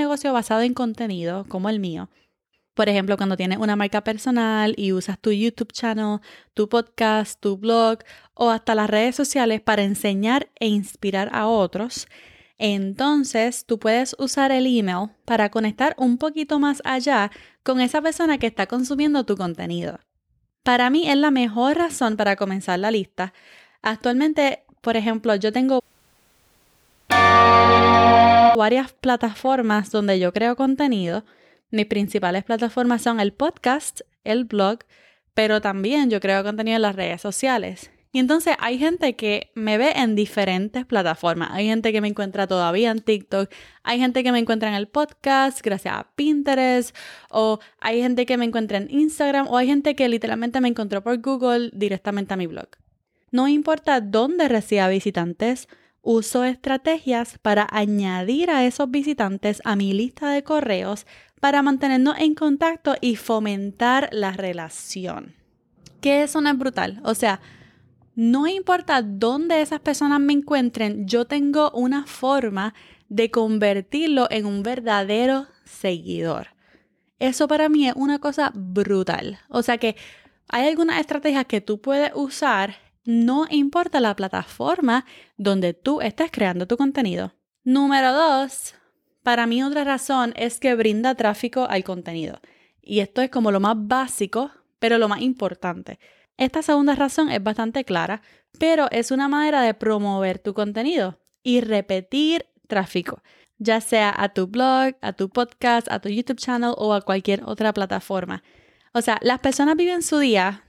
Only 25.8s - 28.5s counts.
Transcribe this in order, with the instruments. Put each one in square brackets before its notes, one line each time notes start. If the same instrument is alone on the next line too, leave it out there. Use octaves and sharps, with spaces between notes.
[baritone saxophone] F#2 [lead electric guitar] A#3 [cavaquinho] D5 F#5
[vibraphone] F5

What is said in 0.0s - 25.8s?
negocio basado en contenido, como el mío. Por ejemplo, cuando tienes una marca personal y usas tu YouTube channel, tu podcast, tu blog o hasta las redes sociales para enseñar e inspirar a otros, entonces tú puedes usar el email para conectar un poquito más allá con esa persona que está consumiendo tu contenido. Para mí es la mejor razón para comenzar la lista. Actualmente por ejemplo, yo tengo